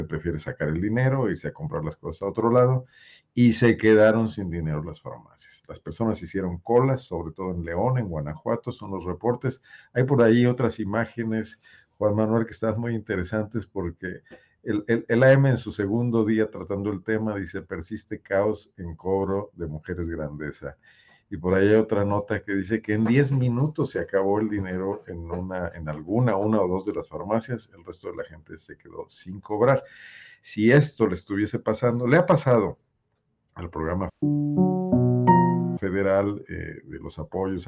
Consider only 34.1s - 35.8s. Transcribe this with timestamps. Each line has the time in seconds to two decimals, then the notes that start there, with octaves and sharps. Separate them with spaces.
34.22 D3
34.57 F#3
34.92 B2
35.27 F3 A#5